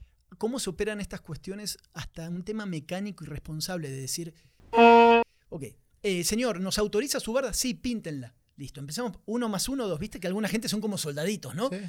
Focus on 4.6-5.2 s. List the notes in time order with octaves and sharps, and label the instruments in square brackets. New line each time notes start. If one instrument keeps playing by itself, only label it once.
[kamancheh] A#3